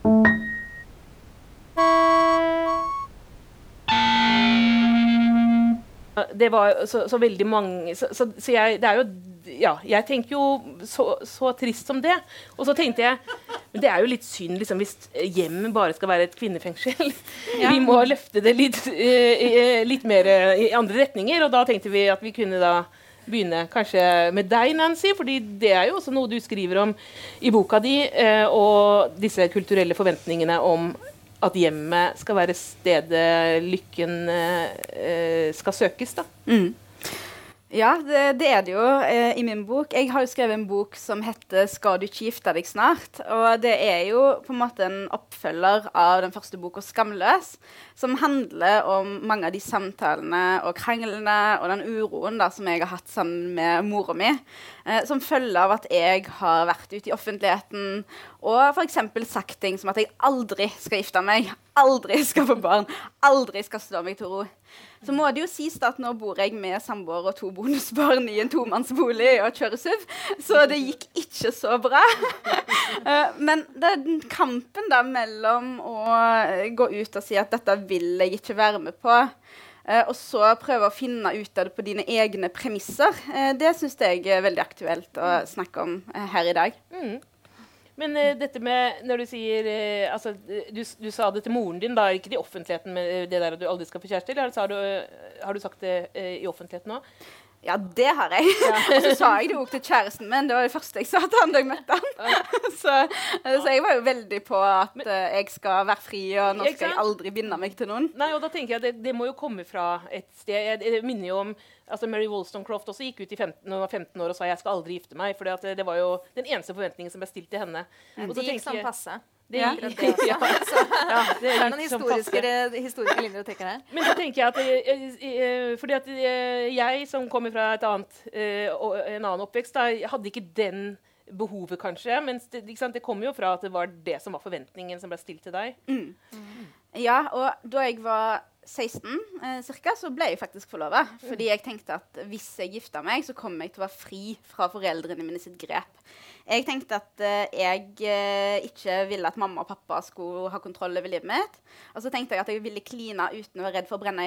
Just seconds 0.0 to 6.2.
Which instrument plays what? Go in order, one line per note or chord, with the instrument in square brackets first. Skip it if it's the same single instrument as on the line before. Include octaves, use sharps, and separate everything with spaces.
[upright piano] A3
A#6
[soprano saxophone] E4 [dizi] C#6
[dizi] C#6
[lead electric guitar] A#3 A5